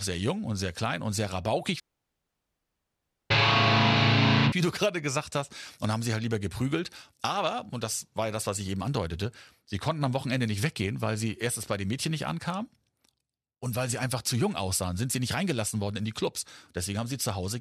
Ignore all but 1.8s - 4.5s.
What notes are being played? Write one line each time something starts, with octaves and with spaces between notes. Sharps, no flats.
A2 C#3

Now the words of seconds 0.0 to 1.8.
sehr jung und sehr klein und sehr rabaukig,